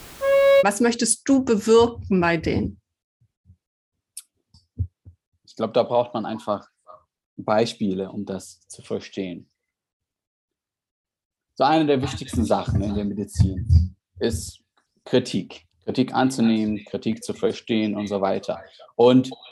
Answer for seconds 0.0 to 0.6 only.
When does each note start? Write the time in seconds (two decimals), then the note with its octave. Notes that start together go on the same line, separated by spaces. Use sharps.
0.23 C#5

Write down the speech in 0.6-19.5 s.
Was möchtest du bewirken bei denen? Ich glaube, da braucht man einfach Beispiele, um das zu verstehen. So eine der wichtigsten Sachen in der Medizin ist Kritik. Kritik anzunehmen, Kritik zu verstehen und so weiter. Und